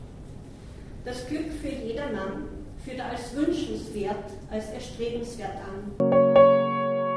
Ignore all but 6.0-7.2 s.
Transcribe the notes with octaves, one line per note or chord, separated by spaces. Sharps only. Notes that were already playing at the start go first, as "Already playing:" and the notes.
Already playing: C#3 F#3 A#3 C#5
C#5
C#5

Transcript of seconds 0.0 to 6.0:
Das Glück für jedermann führt er als wünschenswert, als erstrebenswert an.